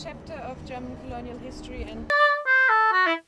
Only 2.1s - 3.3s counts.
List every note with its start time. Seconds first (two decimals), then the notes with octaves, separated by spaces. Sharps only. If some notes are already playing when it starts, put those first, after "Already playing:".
Already playing: D5
2.47 C5
2.69 A4
2.92 F#4
3.06 E4